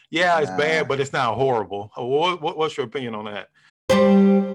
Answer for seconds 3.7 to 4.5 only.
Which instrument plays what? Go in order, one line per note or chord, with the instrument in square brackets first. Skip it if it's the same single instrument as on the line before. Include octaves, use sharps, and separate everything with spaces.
[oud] G3 G4 C5